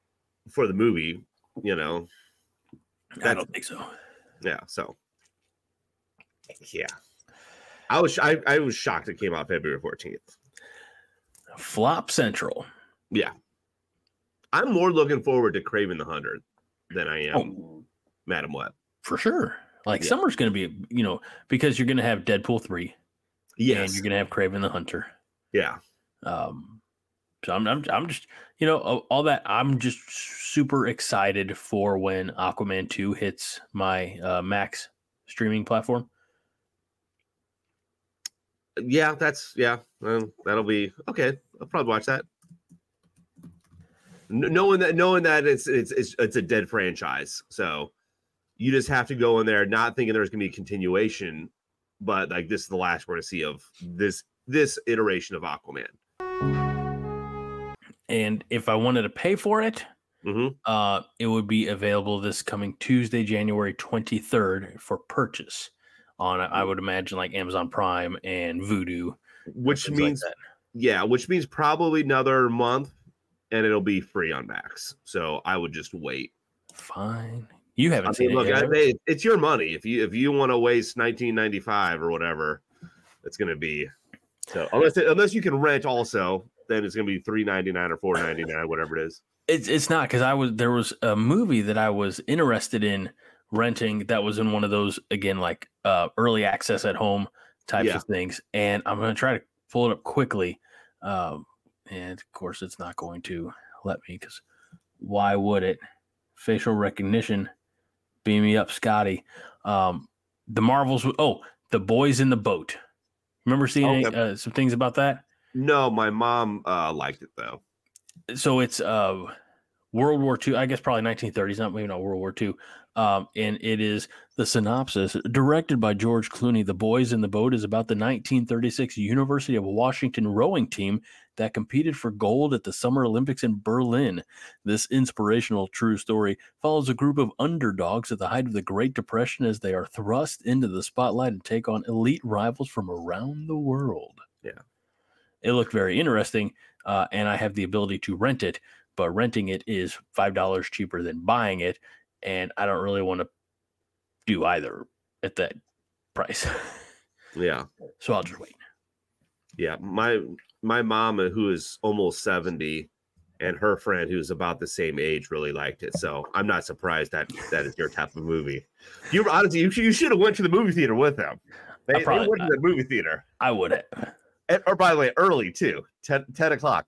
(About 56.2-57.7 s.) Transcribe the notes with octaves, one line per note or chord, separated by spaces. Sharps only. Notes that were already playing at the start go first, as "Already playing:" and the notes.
Already playing: F#4
C#2 C#3 G#3
G#4